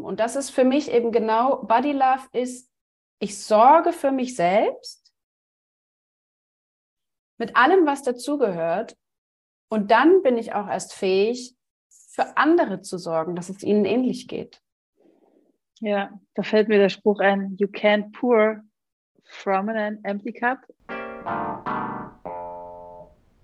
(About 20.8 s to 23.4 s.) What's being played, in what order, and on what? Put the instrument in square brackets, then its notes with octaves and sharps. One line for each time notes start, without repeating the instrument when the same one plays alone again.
[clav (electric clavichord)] A#3 C#4 G4 C5 D5 E5
G2 A#2 D3 D#3 F3 A3
B2 D3 D#3 G3 A3 B3
F2